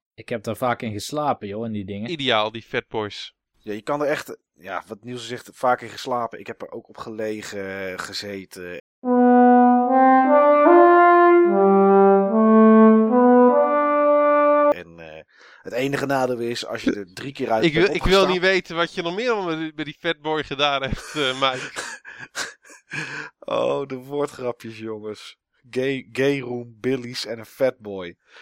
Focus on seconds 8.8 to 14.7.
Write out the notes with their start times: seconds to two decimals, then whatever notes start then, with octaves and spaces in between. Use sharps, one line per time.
9.05 B3
9.86 C4
10.27 D4
10.67 F4
11.47 G3
12.29 A3
13.10 B3
13.50 D4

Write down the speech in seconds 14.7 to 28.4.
En eh, het enige nadeel is, als je er drie keer uit Ik wil, ik niet weten wat je nog meer met die, met die Fatboy gedaan hebt, eh Mike. Oh, de woordgrapjes, jongens. Gay, gay room, billies en een fatboy.